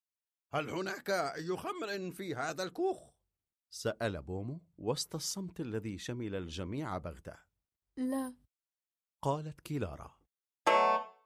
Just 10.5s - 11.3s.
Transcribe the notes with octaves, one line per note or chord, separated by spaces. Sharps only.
B2 F#3 A3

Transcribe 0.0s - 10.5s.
هل هناك أي خمر في هذا الكوخ؟ سأل بومو وسط الصمت الذي شمل الجميع بغتة. لا. قالت كيلارا.